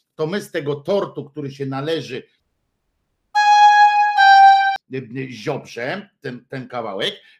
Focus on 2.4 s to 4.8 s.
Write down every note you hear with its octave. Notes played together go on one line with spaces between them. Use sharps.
G#5
G5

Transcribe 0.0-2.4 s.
to my z tego tortu, który się należy